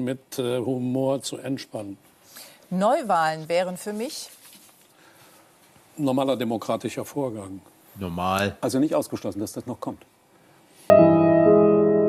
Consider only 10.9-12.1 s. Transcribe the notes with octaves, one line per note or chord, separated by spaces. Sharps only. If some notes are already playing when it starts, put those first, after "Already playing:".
Already playing: G2 D#5 E5
E3
G#3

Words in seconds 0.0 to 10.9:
mit äh, Humor zu entspannen. Neuwahlen wären für mich Normaler demokratischer Vorgang. Normal. Also nicht ausgeschlossen, dass das noch kommt.